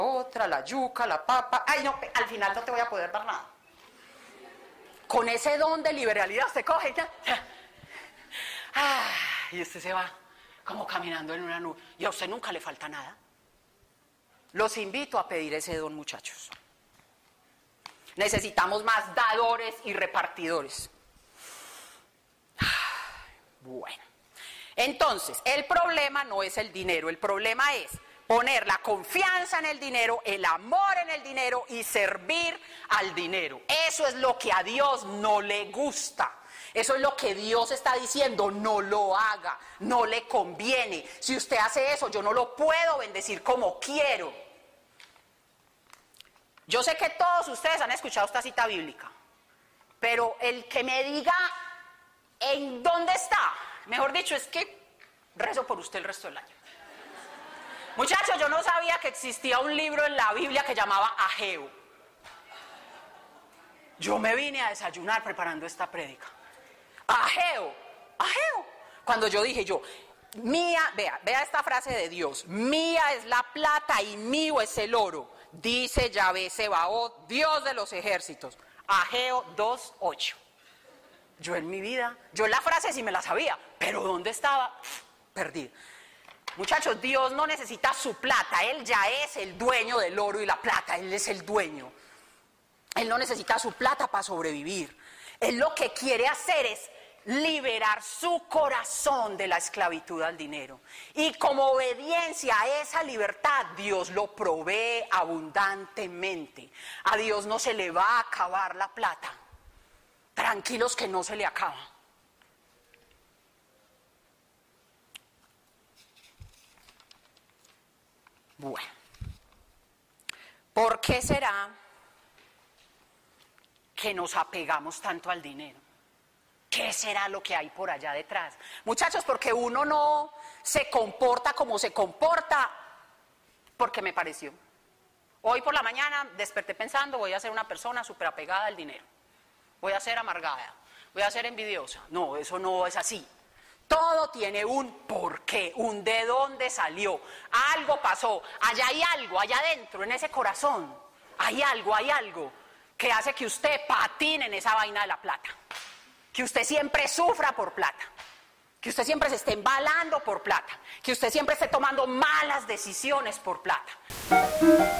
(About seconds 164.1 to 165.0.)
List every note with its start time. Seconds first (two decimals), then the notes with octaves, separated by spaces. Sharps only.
164.31 G4 A#4 F#5
164.42 D#5
164.61 D#4 E4
164.78 F#4 F5 G5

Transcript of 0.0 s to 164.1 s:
otra, la yuca, la papa. Ay, no, al final no te voy a poder dar nada. Con ese don de liberalidad usted coge ya. Ah, y usted se va como caminando en una nube. Y a usted nunca le falta nada. Los invito a pedir ese don, muchachos. Necesitamos más dadores y repartidores. Bueno, entonces, el problema no es el dinero, el problema es poner la confianza en el dinero, el amor en el dinero y servir al dinero. Eso es lo que a Dios no le gusta. Eso es lo que Dios está diciendo, no lo haga, no le conviene. Si usted hace eso, yo no lo puedo bendecir como quiero. Yo sé que todos ustedes han escuchado esta cita bíblica, pero el que me diga en dónde está, mejor dicho, es que rezo por usted el resto del año. Muchachos, yo no sabía que existía un libro en la Biblia que llamaba Ageo. Yo me vine a desayunar preparando esta prédica. Ageo, Ageo. Cuando yo dije yo, mía, vea, vea esta frase de Dios, mía es la plata y mío es el oro, dice Yahvé Sebaot, Dios de los ejércitos. Ageo 2.8. Yo en mi vida, yo la frase sí me la sabía, pero ¿dónde estaba? Perdido. Muchachos, Dios no necesita su plata, Él ya es el dueño del oro y la plata, Él es el dueño. Él no necesita su plata para sobrevivir. Él lo que quiere hacer es liberar su corazón de la esclavitud al dinero. Y como obediencia a esa libertad, Dios lo provee abundantemente. A Dios no se le va a acabar la plata. Tranquilos que no se le acaba. Bueno, ¿por qué será que nos apegamos tanto al dinero? ¿Qué será lo que hay por allá detrás? Muchachos, porque uno no se comporta como se comporta porque me pareció. Hoy por la mañana desperté pensando, voy a ser una persona súper apegada al dinero. Voy a ser amargada, voy a ser envidiosa. No, eso no es así. Todo tiene un porqué, un de dónde salió. Algo pasó. Allá hay algo, allá adentro, en ese corazón. Hay algo, hay algo que hace que usted patine en esa vaina de la plata. Que usted siempre sufra por plata. Que usted siempre se esté embalando por plata. Que usted siempre esté tomando malas decisiones por plata.